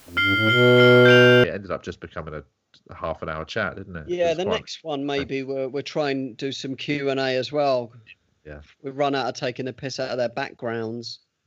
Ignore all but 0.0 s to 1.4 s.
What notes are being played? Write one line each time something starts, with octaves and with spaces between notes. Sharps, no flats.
F2
G2 F6 C7 G7
A2
B2 F6 C7 G7
F6 C7 G7
G6 D7 F7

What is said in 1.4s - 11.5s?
It ended up just becoming a, half an hour chat, didn't it? It Yeah, the quite- next one maybe we're we're trying to do some Q and A as well. Yeah. We've run out of taking the piss out of their backgrounds.